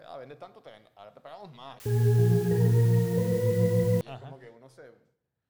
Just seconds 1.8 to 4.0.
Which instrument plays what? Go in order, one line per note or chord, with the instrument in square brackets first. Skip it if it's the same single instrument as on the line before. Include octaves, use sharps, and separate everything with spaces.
[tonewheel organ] A#2 G#4
F3
A#2 A#4
F3
A2 B4
F3
A2